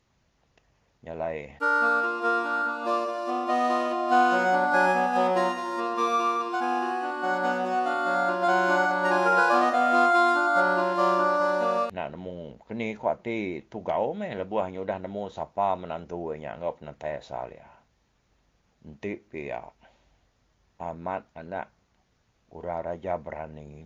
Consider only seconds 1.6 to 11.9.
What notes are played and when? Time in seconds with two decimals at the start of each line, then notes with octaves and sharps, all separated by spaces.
1.61 D4 A#4
1.81 A#3
2.03 F4
2.23 A#3 A#4
2.44 D4
2.66 A#3
2.86 F4 D5
3.07 F4
3.27 B3
3.48 B3 D#5
3.69 F4
3.90 F4
4.10 B3 F#5
4.32 F#3
4.52 D4
4.73 F#3 G#5
4.94 B3
5.15 F#3
5.35 F4 A#5
5.56 F4
5.77 A#3
5.97 A#3 D6
6.19 F4
6.39 F4
6.53 F#5
6.60 B3 G#5
6.81 F#4
7.02 D4
7.23 F#3 F#5
7.43 B3 F#5
7.64 F#4 F#5
7.85 D4 F5
8.05 F#3
8.27 F4
8.42 F5
8.47 F#3 F#5
8.68 D4
8.89 F#3
9.04 A#5
9.10 F4 G#5
9.25 A#4
9.31 F4
9.37 B4
9.49 B3 D5
9.61 D#5
9.72 B3 F5
9.93 F4
10.14 F4
10.35 D4
10.55 F#3
10.77 F4
10.97 F#3 D5
11.18 D4
11.39 F#3
11.60 A#3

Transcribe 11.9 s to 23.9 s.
nak nemu kini kuat ti tugau me lebuah nyo dah nemu siapa menantu nya ngop na tai sal ya nanti pia amat anak ura raja berani